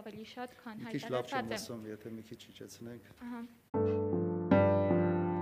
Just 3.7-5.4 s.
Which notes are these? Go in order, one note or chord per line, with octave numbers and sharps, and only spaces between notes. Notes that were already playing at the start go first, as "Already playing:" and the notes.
G2 A3
F3
G2 G3
F3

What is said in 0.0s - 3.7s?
ավելի շատ, քան Մի քիչ լավ չեմ հայտարարված է։ ասում, եթե մի քիչ իջեցնենք։ Ահա։